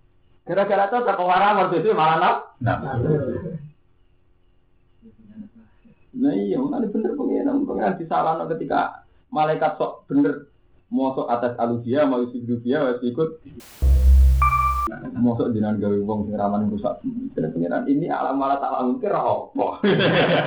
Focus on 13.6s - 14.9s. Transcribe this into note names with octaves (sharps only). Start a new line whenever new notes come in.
C2
D6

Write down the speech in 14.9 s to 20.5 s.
mosok jenengan gawe wong sing rawan rusak. Jadi pengiran ini alam malah tak lamun kira apa.